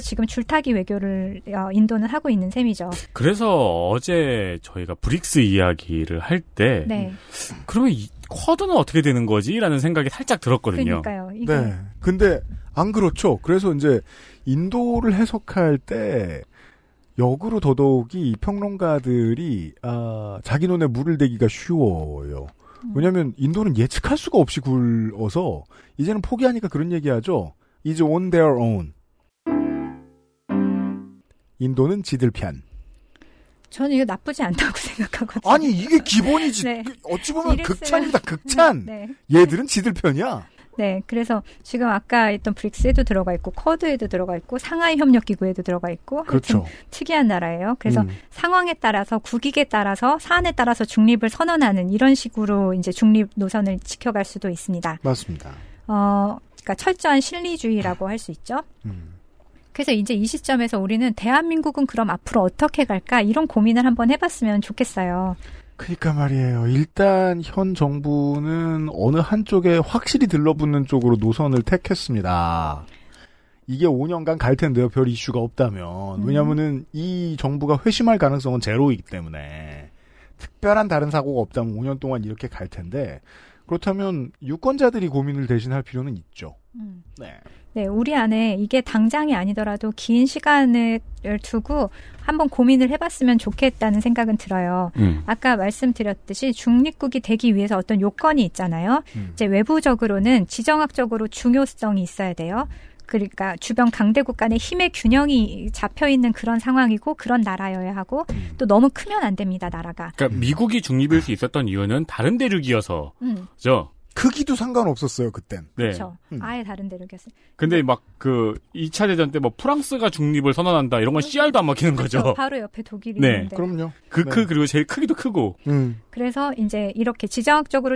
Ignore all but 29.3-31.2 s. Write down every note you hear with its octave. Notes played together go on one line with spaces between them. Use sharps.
D2 D3 C4 E4
G2 G3 C4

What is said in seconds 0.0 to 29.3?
지금 줄타기 외교를 어, 인도는 하고 있는 셈이죠. 그래서 어제 저희가 브릭스 이야기를 할때 네. 그러면 이 쿼드는 어떻게 되는 거지라는 생각이 살짝 들었거든요. 그러니까요. 이게 네. 근데 안 그렇죠. 그래서 이제 인도를 해석할 때 역으로 더더욱이 이 평론가들이 아, 자기 눈에 물을 대기가 쉬워요. 왜냐하면 인도는 예측할 수가 없이 굴어서 이제는 포기하니까 그런 얘기하죠. is on their own.